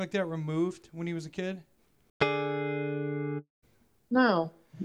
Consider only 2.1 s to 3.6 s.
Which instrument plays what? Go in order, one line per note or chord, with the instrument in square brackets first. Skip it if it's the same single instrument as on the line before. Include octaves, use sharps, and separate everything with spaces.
[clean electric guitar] D3 G#4 D5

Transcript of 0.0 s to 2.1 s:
like that removed when he was a kid?